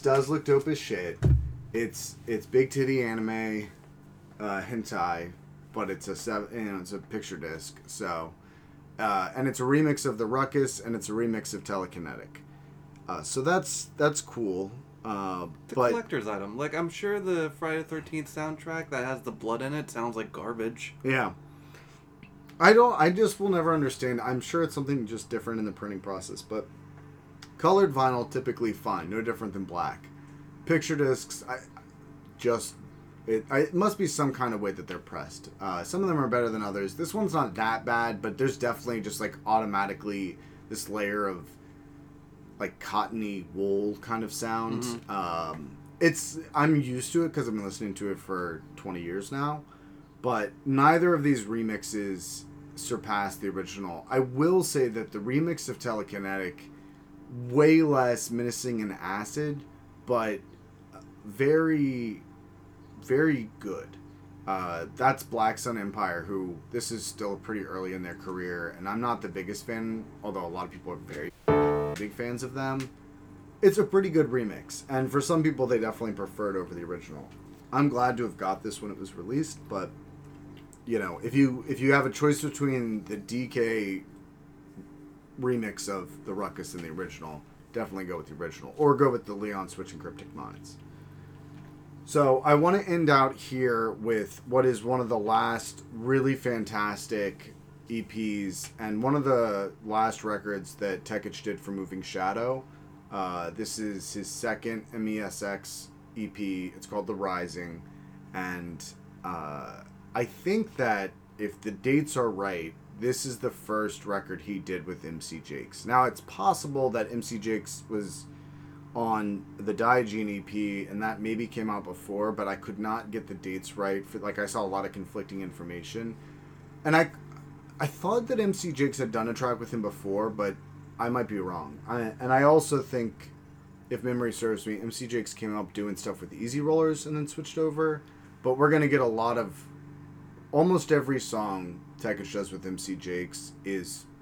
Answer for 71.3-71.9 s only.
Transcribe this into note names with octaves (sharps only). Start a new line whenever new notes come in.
D2 D3 A3 A4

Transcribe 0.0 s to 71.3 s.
does look dope as shit. It's it's big titty anime, uh, hentai, but it's a seven, you know, it's a picture disc. So, uh, and it's a remix of the Ruckus, and it's a remix of Telekinetic. Uh, so that's that's cool. Uh, a but collector's item. Like I'm sure the Friday the 13th soundtrack that has the blood in it sounds like garbage. Yeah. I don't. I just will never understand. I'm sure it's something just different in the printing process, but colored vinyl typically fine, no different than black. Picture discs, I just it. I, it must be some kind of way that they're pressed. Uh, some of them are better than others. This one's not that bad, but there's definitely just like automatically this layer of like cottony wool kind of sound. Um, it's I'm used to it because I've been listening to it for 20 years now but neither of these remixes surpass the original. I will say that the remix of Telekinetic way less menacing and acid, but very, very good. Uh, that's Black Sun Empire, who this is still pretty early in their career, and I'm not the biggest fan, although a lot of people are very